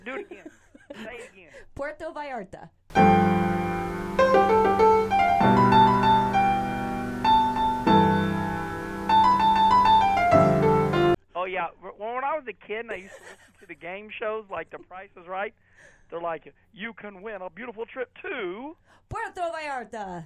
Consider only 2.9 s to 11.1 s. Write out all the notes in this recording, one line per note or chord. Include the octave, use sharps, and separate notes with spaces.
G2 F3 A3 G5
C5
G4
A4
G4
A4
G5
F5
G5
C2 B2 G3 A5
B5
A5
B5
A5
G5
A5
A5
G2 E3 A3 A5
A5
B5
A5
A5
B5
A5
G5
F5
F2 D3 G3 E5
A4
F4